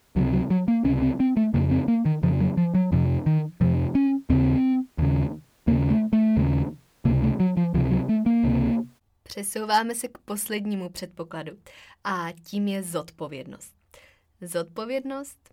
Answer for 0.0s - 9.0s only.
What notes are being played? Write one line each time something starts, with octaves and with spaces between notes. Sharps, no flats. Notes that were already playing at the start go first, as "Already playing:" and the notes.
C#2 C3 F#3
F#3
F#3
A#3
C#2 C3 C#4
C4
C4
A3
F2 C#3 A#3
C4
A#3
D#3
F2 C#3 F3
F#3
F3
F#3
F2 C3 F3
D#3
F2 C3 F3
C#4
D#2 C#3 C4
D#2 C#3
D#2 C#3 A#3
A3
A3
D#2 C#3
C#2 C3 A#3
A3
F#3
F3
C#2 C3 F3
F#3
A3
A#3
C#2 C3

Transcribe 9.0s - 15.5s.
Přesouváme se k poslednímu předpokladu a tím je zodpovědnost. Zodpovědnost